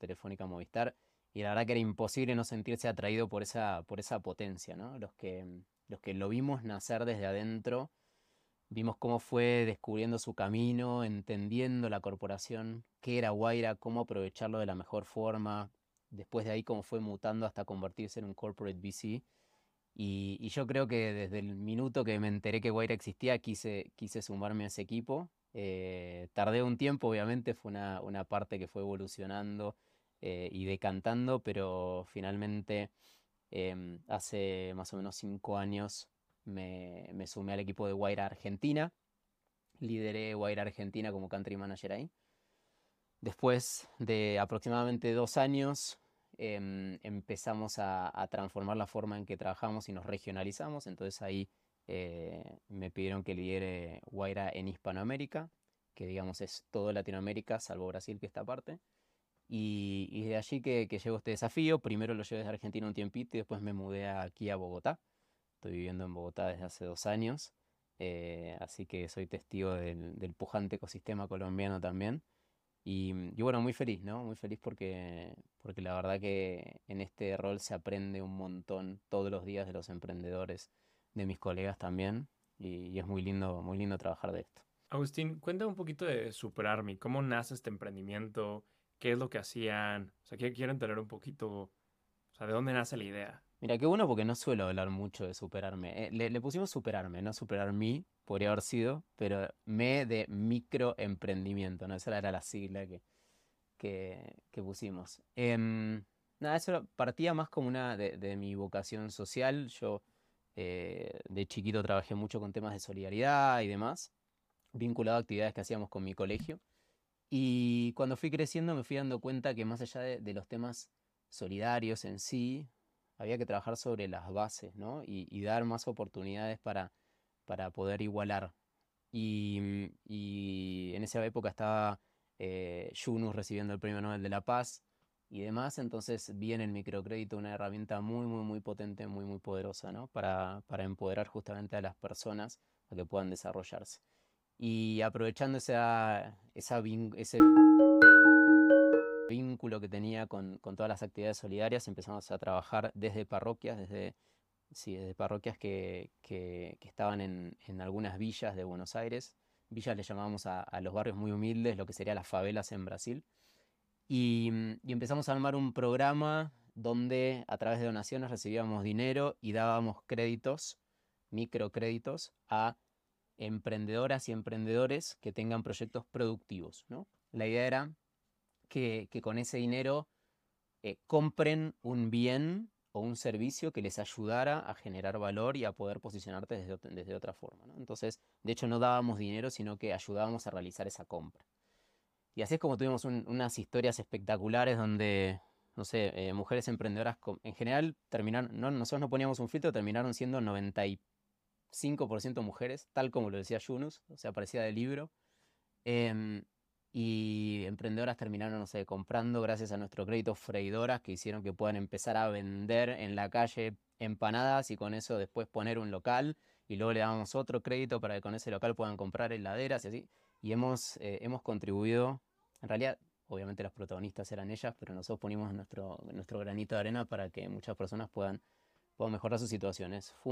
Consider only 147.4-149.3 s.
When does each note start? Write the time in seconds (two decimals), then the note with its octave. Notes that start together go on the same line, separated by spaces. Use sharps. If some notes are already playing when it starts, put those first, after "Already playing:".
Already playing: D#4 A#4 E6
147.57 D#4
147.79 C#5
148.02 A#4 F#6
148.25 D#4
148.48 D#4
148.70 C#5
148.93 A#4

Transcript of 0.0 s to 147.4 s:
Telefónica Movistar. Y la verdad que era imposible no sentirse atraído por esa, por esa potencia, ¿no? Los que, los que lo vimos nacer desde adentro Vimos cómo fue descubriendo su camino, entendiendo la corporación, qué era Guaira, cómo aprovecharlo de la mejor forma. Después de ahí cómo fue mutando hasta convertirse en un corporate VC. Y, yo creo que desde el minuto que me enteré que Guaira existía, quise, quise sumarme a ese equipo. Eh, tardé un tiempo, obviamente, fue una, una parte que fue evolucionando eh, y decantando, pero finalmente em, hace más o menos cinco años me, sumé al equipo de Wire Argentina. Lideré Wire Argentina como country manager ahí. Después de aproximadamente dos años em, empezamos a, transformar la forma en que trabajamos y nos regionalizamos. Entonces ahí eh, me pidieron que lidere Wire en Hispanoamérica, que digamos es todo Latinoamérica, salvo Brasil que está aparte. Y, y de allí que, que este desafío. Primero lo llevé desde Argentina un tiempito y después me mudé aquí a Bogotá. Estoy viviendo en Bogotá desde hace dos años, eh, así que soy testigo del, pujante ecosistema colombiano también. Y, bueno, muy feliz, ¿no? Muy feliz porque, porque la verdad que en este rol se aprende un montón todos los días de los emprendedores, de mis colegas también, y, es muy lindo, muy lindo trabajar de esto. Agustín, cuenta un poquito de Superarmy, cómo nace este emprendimiento, qué es lo que hacían, o sea, quiero entender un poquito, o sea, de dónde nace la idea. Mira, qué bueno porque no suelo hablar mucho de superarme. Eh, le, pusimos superarme, no superar mí, podría haber sido, pero me de microemprendimiento, ¿no? Esa era la sigla que, que, pusimos. Em, nada, eso partía más como una de, mi vocación social. Yo eh, de chiquito trabajé mucho con temas de solidaridad y demás, vinculado a actividades que hacíamos con mi colegio. Y cuando fui creciendo me fui dando cuenta que más allá de los temas solidarios en sí, había que trabajar sobre las bases, ¿no? Y, dar más oportunidades para, para poder igualar. Y, en esa época estaba eh, Yunus recibiendo el Premio Nobel de la Paz y demás, entonces vi en el microcrédito una herramienta muy, muy, muy potente, muy, muy poderosa, ¿no? Para, para empoderar justamente a las personas a que puedan desarrollarse. Y aprovechando esa, ese